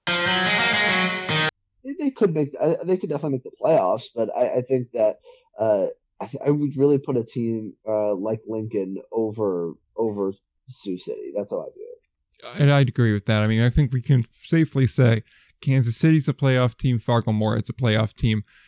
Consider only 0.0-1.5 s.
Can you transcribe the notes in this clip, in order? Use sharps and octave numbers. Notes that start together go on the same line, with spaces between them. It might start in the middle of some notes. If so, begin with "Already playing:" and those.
F3
F#3
G#3
A#3
G#3
F#3
D#3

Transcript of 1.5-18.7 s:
they, they could make they could definitely make the playoffs, but I, I think that uh, I, th- I would really put a team uh, like Lincoln over over Sioux City. That's how I view it. And I'd agree with that. I mean, I think we can safely say Kansas City's a playoff team, Fargo Moorhead's it's a playoff team,